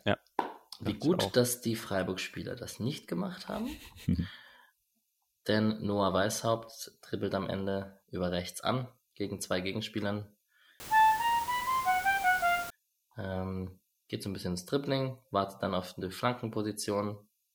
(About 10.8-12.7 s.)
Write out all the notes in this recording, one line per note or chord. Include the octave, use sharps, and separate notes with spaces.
A5
A#5
B5
C6
F#5
G5
F#5
F5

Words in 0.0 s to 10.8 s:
Ja. Wie gut, dass die Freiburg-Spieler das nicht gemacht haben. Denn Noah Weishaupt dribbelt am Ende über rechts an gegen zwei Gegenspielern.